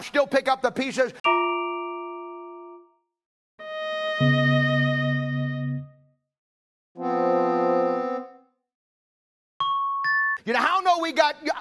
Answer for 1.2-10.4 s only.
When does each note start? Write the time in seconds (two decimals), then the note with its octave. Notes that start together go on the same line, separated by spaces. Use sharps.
1.24 F4 E5 A#5 D6 D7 F7
3.64 D#5
4.20 C#3 B3
6.98 F3 B3 C4
9.60 C#6
10.04 A6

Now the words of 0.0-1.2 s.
still pick up the pieces.